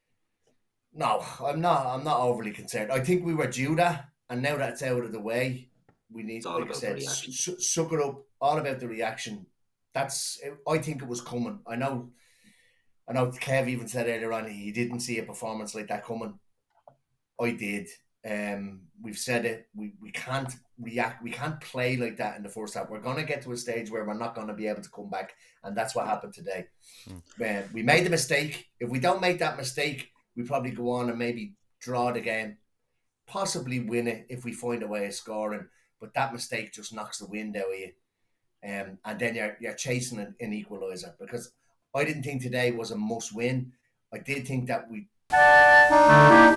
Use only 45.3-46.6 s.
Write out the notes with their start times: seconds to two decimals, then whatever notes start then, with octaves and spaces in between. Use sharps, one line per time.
45.33 D5 F#5 A5
45.91 D4 D#4
46.08 D3 A3
46.30 A#3 E4 G4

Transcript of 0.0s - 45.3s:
No, I'm not. I'm not overly concerned. I think we were due that, and now that's out of the way, we need, all like I said, su- suck it up. All about the reaction. That's. I think it was coming. I know. I know. Kev even said earlier on he didn't see a performance like that coming. I did. Um, we've said it. We we can't react. We can't play like that in the first half. We're gonna get to a stage where we're not gonna be able to come back, and that's what happened today. Uh, we made the mistake. If we don't make that mistake, we probably go on and maybe draw the game, possibly win it if we find a way of scoring. But that mistake just knocks the wind out of you, um, and then you're you're chasing an, an equaliser because I didn't think today was a must win. I did think that we